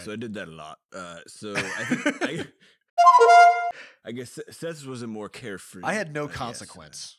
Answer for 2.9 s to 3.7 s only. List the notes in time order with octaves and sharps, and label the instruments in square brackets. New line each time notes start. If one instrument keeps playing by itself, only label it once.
[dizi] F5
C6
B5
A#4
F5